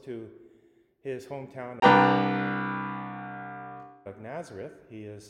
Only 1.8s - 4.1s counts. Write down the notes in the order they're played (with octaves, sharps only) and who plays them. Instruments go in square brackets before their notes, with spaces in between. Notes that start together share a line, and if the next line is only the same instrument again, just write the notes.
[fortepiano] C2 D4 B4 G5 A#5